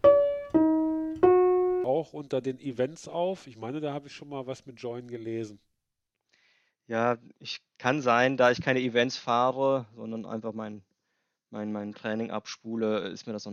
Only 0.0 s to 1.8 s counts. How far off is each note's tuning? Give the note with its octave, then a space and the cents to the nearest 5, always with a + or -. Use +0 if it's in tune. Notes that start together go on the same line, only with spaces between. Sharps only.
D5 -45
D#4 +30
F#4 -30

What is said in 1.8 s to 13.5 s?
auch unter den Events auf? Ich meine, da habe ich schon mal was mit Join gelesen. Ja, ich kann sein, da ich keine Events fahre, sondern einfach mein, mein, mein Training abspule, ist mir das noch